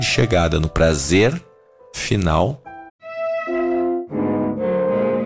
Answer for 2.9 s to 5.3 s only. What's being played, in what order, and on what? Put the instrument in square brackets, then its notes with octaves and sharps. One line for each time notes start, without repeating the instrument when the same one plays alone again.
[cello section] E5
[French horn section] C4 F4
[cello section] D2 G#2 [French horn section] G#3 B3 D#4
[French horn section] D2 A#4 C5 [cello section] F#3
[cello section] A#2 G#3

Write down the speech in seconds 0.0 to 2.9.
chegada, no prazer final,